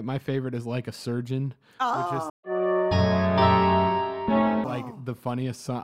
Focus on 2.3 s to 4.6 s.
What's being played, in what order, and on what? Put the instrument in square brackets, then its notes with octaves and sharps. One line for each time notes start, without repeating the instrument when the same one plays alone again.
[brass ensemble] F#3 F#4 D5 [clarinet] D#5
[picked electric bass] F#2 [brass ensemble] G#3 A3 C#5 [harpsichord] G#5 A#5
[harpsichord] G4 E5 [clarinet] A#5
[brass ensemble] C3 C#4 [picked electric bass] A3 [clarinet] D#4